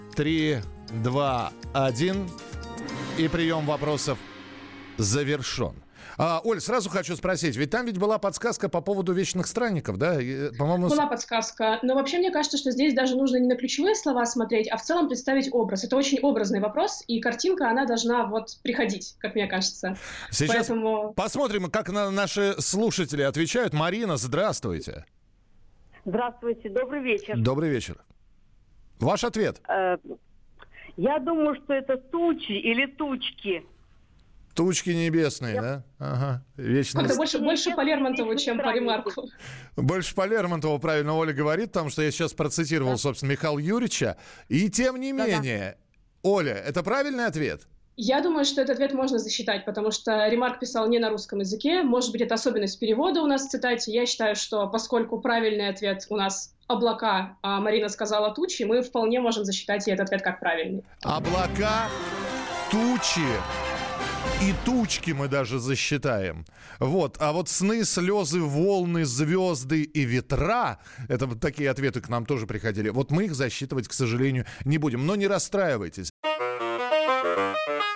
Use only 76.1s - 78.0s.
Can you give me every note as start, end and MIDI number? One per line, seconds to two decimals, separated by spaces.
76.24 76.34 63
76.38 76.59 47
76.60 76.76 46
76.78 76.88 59
76.91 77.06 63
77.07 77.18 60
77.23 77.34 41
77.36 77.50 43
77.53 77.65 75
77.67 77.76 50
77.80 77.92 68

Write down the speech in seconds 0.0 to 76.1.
3, 2, 1. И прием вопросов завершен. А, Оль, сразу хочу спросить, ведь там ведь была подсказка по поводу вечных странников, да? По-моему... Была подсказка, но вообще мне кажется, что здесь даже нужно не на ключевые слова смотреть, а в целом представить образ. Это очень образный вопрос, и картинка, она должна вот приходить, как мне кажется. Сейчас Поэтому... посмотрим, как на наши слушатели отвечают. Марина, здравствуйте. Здравствуйте, добрый вечер. Добрый вечер. Ваш ответ? Э, я думаю, что это тучи или тучки. Тучки небесные, Я... да? Ага. Вечно... Как-то больше, больше по Лермонтову, чем по Ремарку. Больше по Лермонтову, правильно Оля говорит, потому что я сейчас процитировал, да. собственно, Михаила Юрьевича. И тем не менее, Да-да. Оля, это правильный ответ? Я думаю, что этот ответ можно засчитать, потому что Ремарк писал не на русском языке. Может быть, это особенность перевода у нас в цитате. Я считаю, что поскольку правильный ответ у нас облака, а Марина сказала тучи, мы вполне можем засчитать и этот ответ как правильный. Облака, тучи и тучки мы даже засчитаем. Вот. А вот сны, слезы, волны, звезды и ветра, это вот такие ответы к нам тоже приходили. Вот мы их засчитывать, к сожалению, не будем. Но не расстраивайтесь.